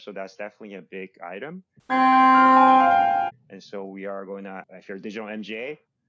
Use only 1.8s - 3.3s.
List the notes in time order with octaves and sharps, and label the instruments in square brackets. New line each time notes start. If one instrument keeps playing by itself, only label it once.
[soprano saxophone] C4 [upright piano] G#6
[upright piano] G6
F6
G#5
G5
F5
G5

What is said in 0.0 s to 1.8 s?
So that's definitely a big item.